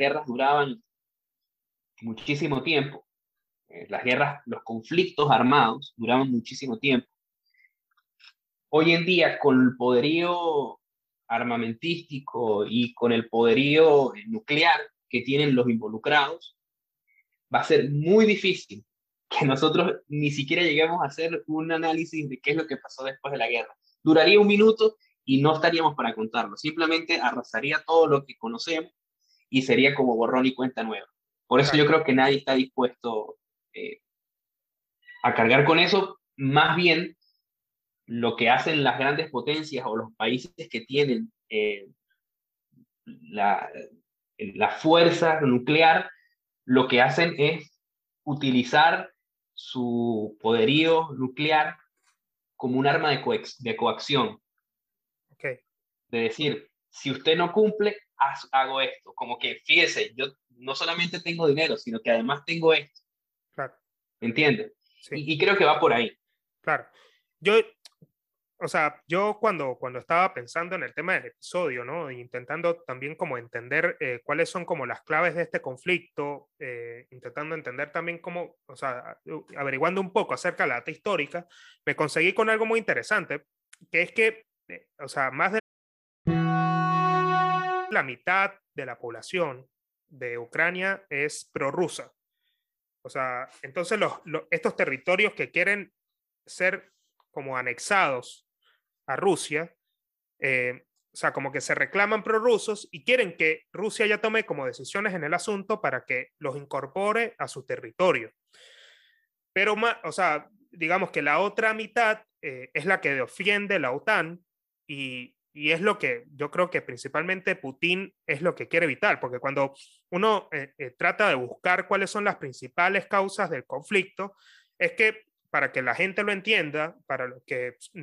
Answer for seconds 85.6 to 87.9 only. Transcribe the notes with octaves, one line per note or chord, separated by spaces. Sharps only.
E3 F#4